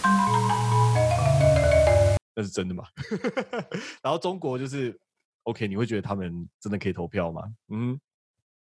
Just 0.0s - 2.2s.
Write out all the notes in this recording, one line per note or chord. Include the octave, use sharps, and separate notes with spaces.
G3 C6
B5
A#2
A#5
A#2 G#5
A#2
F2 D#5
F5
C#3
E5
D#2 D#5
D5
D#2
D#5
G2 D5